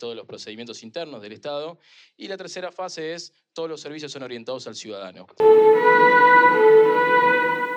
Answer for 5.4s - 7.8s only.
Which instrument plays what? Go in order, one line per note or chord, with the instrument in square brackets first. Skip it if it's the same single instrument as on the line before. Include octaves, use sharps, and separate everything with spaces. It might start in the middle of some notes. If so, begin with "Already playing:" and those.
Already playing: [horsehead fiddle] A4
B4
A4
B4